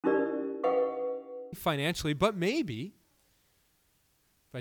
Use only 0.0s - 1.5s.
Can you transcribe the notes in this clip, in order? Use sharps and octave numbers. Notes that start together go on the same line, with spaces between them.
C#4 D#4 E4 G4 A#4 D5
B4 D#5 F#5 G5 C#6